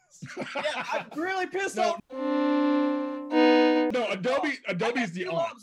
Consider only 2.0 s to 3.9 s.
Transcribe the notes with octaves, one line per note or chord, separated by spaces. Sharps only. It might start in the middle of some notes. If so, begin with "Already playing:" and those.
C4 D4
B3 D#4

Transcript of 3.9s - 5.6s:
no, Adobe. Adobe's the two aunt.